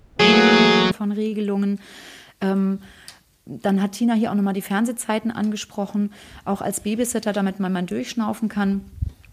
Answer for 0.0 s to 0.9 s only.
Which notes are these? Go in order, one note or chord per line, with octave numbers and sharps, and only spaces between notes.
E3 F#3 A3 A#3 G#4